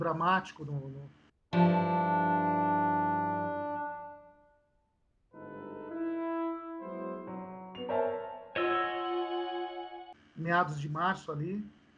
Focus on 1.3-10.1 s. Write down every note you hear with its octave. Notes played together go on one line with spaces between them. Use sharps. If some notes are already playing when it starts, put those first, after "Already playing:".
G2 F3 D4 E4
G1 G#2 A3 D#4 A4 B4
E4
F#3 G#3 B3 E4 C5
F#3
B3 F7
A#4 C5 C#5 E5 G#5 A5
F4 C#5 D#5 F#5 G#5 E6